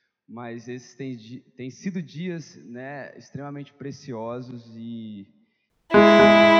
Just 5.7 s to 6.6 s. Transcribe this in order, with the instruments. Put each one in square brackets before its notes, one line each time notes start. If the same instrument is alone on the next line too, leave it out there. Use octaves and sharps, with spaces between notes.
[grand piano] G#3 [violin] E4
[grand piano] G#3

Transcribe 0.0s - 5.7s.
mas esses têm, têm sido dias né, extremamente preciosos e